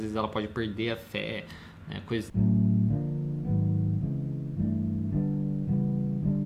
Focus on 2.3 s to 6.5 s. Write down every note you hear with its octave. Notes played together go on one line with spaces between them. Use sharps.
A2 F#3 A3 C#4
D3 F3 A#3 D4
G#2 D#3 F#3 B3
C#3 E3 G#3 C4
G2 E3 A3 D4
D3 G3 B3 D4
C#3 E3 G3 B3
D3 G3 B3 D4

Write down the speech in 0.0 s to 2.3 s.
vezes ela pode perder a fé, né, coisas